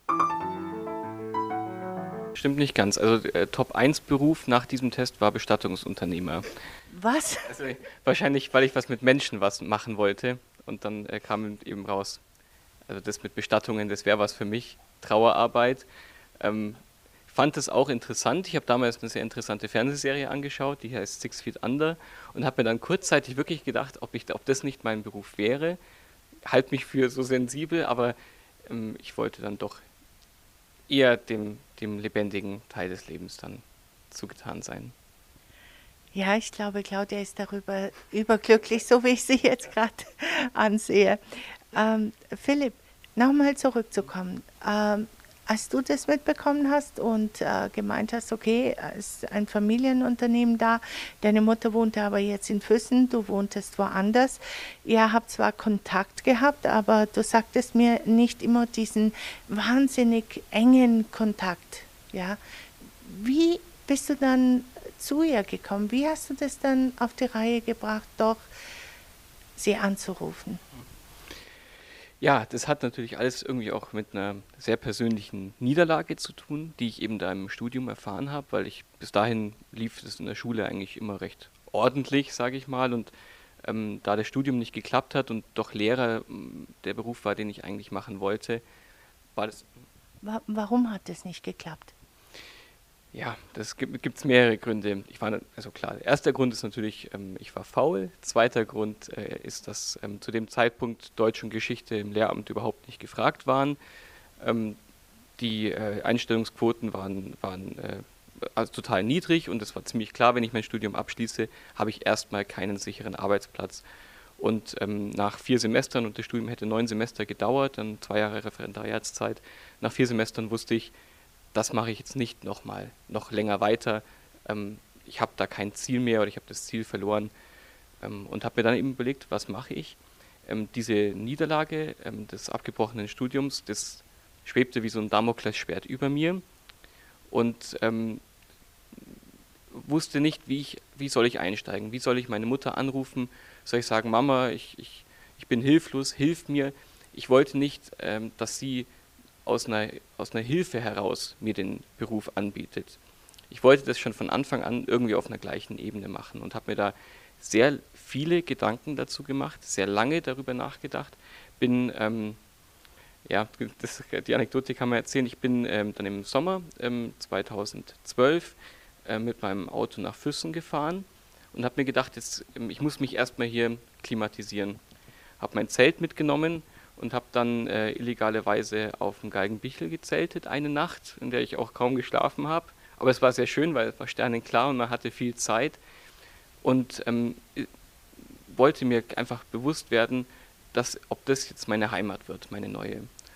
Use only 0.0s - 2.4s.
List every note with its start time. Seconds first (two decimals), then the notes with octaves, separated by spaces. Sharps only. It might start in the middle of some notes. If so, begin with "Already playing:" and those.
0.08 E3 D6
0.20 D6
0.24 E3
0.30 A5
0.40 F#2 A5
0.56 E3
0.72 A3
0.86 E4
1.03 A2
1.19 A3
1.34 A2 B5
1.50 A2 F#5
1.66 F#3
1.81 F#3
1.96 A1
2.12 A3